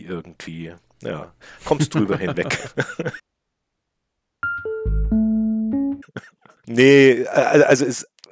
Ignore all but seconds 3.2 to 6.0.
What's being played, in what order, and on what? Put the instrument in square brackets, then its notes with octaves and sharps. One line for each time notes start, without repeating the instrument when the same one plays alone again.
[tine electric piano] F6
A4
G#1
A3
C#4